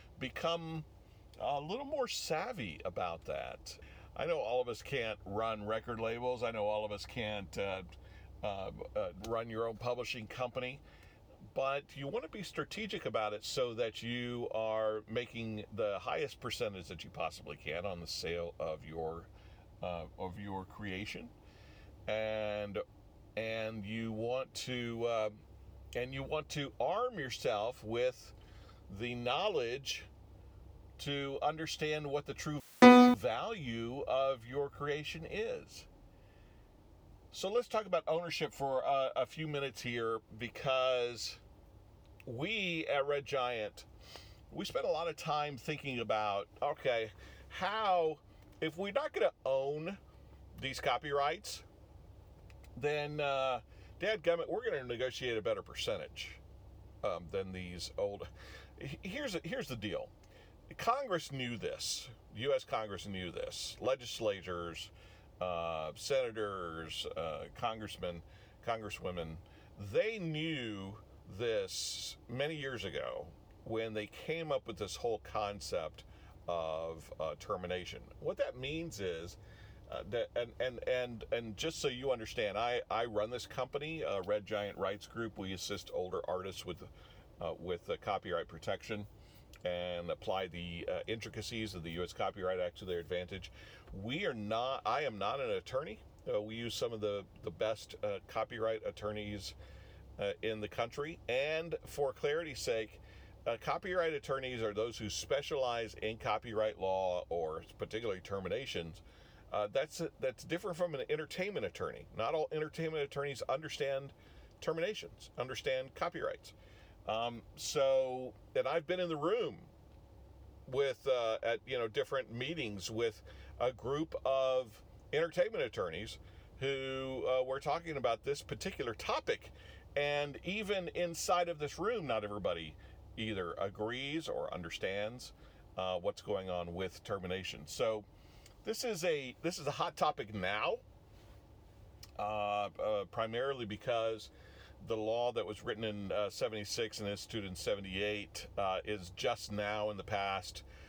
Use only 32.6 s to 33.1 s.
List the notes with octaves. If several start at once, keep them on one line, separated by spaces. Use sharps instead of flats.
B3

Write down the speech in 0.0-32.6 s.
become a little more savvy about that. I know all of us can't run record labels. I know all of us can't uh, uh, uh, run your own publishing company, but you want to be strategic about it so that you are making the highest percentage that you possibly can on the sale of your uh, of your creation, and and you want to uh, and you want to arm yourself with the knowledge to understand what the true